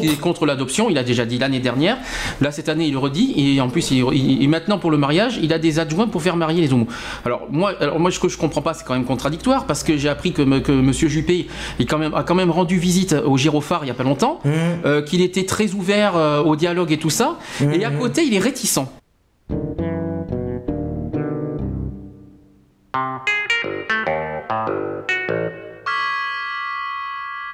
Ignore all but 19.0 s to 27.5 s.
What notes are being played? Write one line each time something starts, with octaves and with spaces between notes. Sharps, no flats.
E1 C#2 D3 D#3
F#2 E3
F#1 B2
D#1 D#2 A#3 D4
B2 D3 D#3
C2 G2
C3
G#4
A#4
G1
A3
D#2
A2
G1
F#4
A1
C#6 D6 E6 F6 G#6 B6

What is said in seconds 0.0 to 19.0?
contre. l'adoption. Il a déjà dit l'année dernière. Là, cette année, il le redit. Et en plus, il, il- et maintenant pour le mariage, il a des adjoints pour faire marier les homos. Alors moi, alors moi, ce que je comprends pas, c'est quand même contradictoire parce que j'ai appris que, me- que Monsieur Juppé est quand même, a quand même rendu visite au Il y a pas longtemps, Mmh. euh, qu'il était très ouvert euh, au dialogue et tout ça. Et à côté, il est réticent.